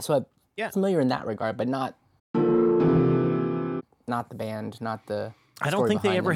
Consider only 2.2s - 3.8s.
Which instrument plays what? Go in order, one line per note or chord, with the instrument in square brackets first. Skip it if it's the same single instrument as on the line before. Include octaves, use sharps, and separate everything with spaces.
[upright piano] D3 F3 [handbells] A#3 D4 A4
[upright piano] C3 E3